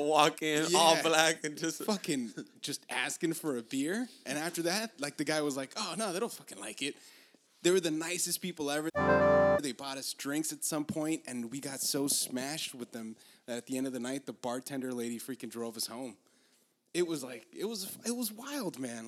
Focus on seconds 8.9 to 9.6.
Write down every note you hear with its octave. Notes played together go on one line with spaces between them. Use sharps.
F2 D3 G3 D5
C5
D5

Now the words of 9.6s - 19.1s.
They bought us drinks at some point, and we got so smashed with them that at the end of the night, the bartender lady freaking drove us home. It was like it was it was wild, man.